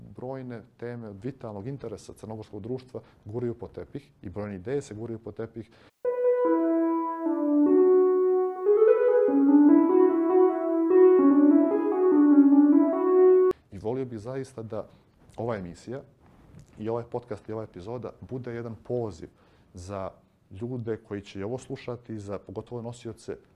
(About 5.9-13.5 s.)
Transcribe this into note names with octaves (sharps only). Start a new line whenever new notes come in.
B4
B4
E4
D4
F#4
F#4
G#4
A4
B4
G#4
C#4
D4
E4
F#4
E4
F#4
E4
F#4
C#4
D4
E4
G#4
F#4
D4
C#4
D4
E4
F#4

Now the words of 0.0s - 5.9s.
brojne teme od vitalnog interesa crnogorskog društva guraju po tepih i brojne ideje se guraju po tepih